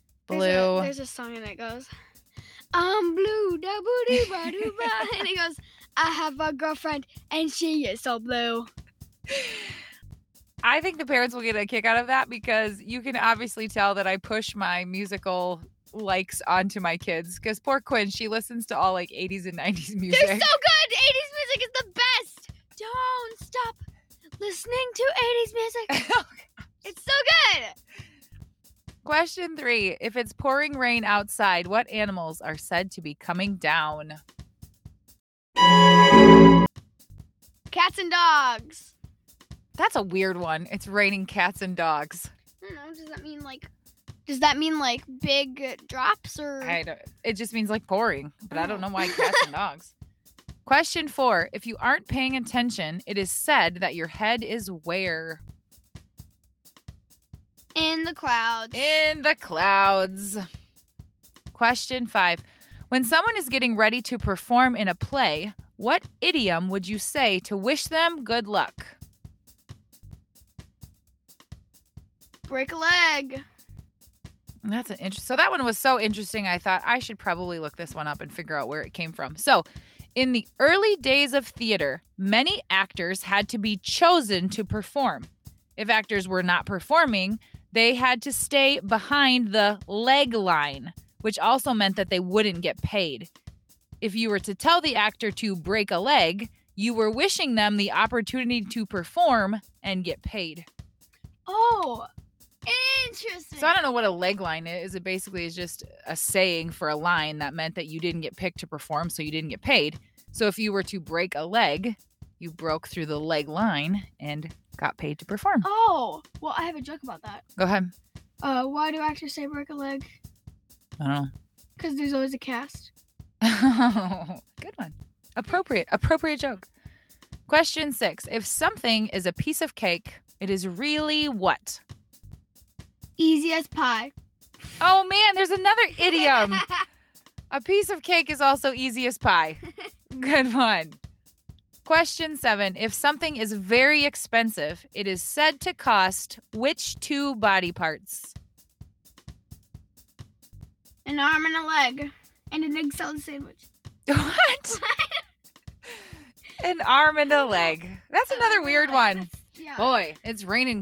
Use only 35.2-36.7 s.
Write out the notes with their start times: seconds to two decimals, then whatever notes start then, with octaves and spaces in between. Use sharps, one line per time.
35.56 F3 G#4 C#5 B5
36.12 A1